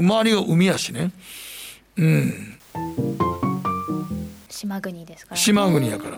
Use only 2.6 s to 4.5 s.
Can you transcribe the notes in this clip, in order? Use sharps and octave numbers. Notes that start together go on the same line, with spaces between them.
E2 A5
C#3 E3 G3 A#3
F2 C6
C#3 F#3 C#6
F#2 D6
D#3 F#3
E1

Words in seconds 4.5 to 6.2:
島国ですから、ね、島国やから。